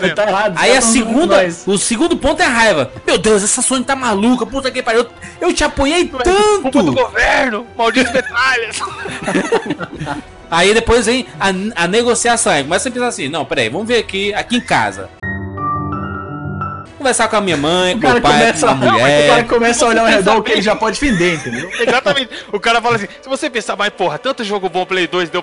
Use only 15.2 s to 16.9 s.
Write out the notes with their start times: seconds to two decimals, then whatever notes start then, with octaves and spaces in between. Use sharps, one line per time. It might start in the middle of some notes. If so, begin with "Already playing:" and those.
15.22 G2 A#6
15.40 G3
15.57 D3 D6
15.75 G2
15.92 G2 E6
16.03 F6
16.09 G3
16.14 E6
16.26 D3
16.44 G2
16.61 E6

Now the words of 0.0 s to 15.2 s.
Tá errado. Aí a tá falando segunda, o segundo ponto é a raiva. Meu Deus, essa Sony tá maluca, puta que pariu. Eu, eu te apoiei Culpa do tanto. governo, maldito metralhas. Aí depois vem a, a negociação. Aí começa a pensar assim, não, peraí, vamos ver aqui, aqui em casa.